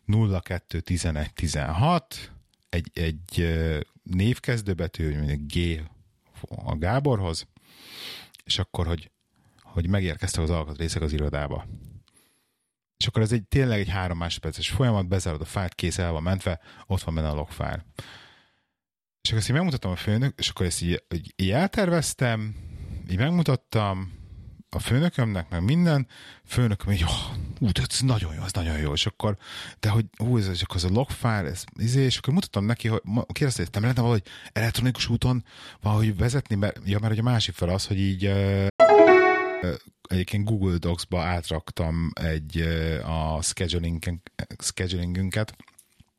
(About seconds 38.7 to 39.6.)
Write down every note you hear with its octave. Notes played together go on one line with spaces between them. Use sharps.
E5
G#4
E4
F#4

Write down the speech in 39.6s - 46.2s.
egyébként Google Docs-ba átraktam egy a scheduling, schedulingünket,